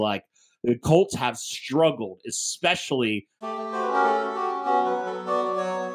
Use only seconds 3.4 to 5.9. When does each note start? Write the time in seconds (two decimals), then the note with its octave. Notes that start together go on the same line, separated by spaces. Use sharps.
3.42 A3 G4
3.57 A3
3.73 F#4 C5
3.83 B4
3.88 C#4
3.94 A#4
4.04 A3 A4
4.19 F#4
4.35 F#4 G4
4.50 C#4
4.65 B3 F#4
4.81 F#3
4.86 B4
4.96 F#3
5.06 A4
5.11 B3
5.27 F#4 D5
5.42 F#3
5.58 F#4 C#5
5.73 B3